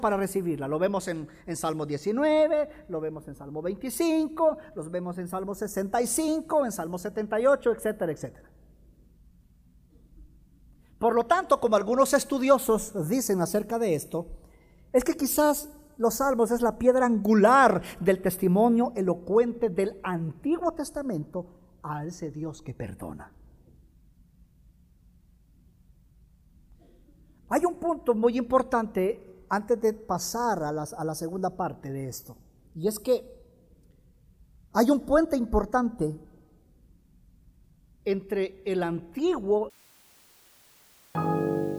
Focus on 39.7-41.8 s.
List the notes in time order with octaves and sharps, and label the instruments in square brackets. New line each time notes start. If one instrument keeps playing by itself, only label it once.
[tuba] G1 [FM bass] E3 [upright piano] G#5 D#6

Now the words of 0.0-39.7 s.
para recibirla. Lo vemos en, en, Salmo 19, lo vemos en Salmo 25, los vemos en Salmo 65, en Salmo 78, etcétera, etcétera. Por lo tanto, como algunos estudiosos dicen acerca de esto, es que quizás los salmos es la piedra angular del testimonio elocuente del Antiguo Testamento a ese Dios que perdona. Hay un punto muy importante antes de pasar a, a la segunda parte de esto, y es que hay un puente importante entre el Antiguo